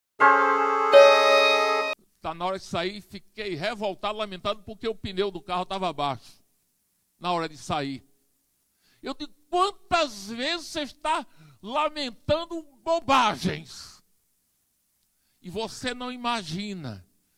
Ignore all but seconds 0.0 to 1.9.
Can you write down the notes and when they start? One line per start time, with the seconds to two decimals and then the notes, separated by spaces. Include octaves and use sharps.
0.20 C#4 G#4 A4 C5 F5
0.93 C#5 D#5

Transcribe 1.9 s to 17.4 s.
Tá na hora de sair, fiquei revoltado, lamentado, porque o pneu do carro estava abaixo. Na hora de sair. Eu digo, quantas vezes você está lamentando bobagens? E você não imagina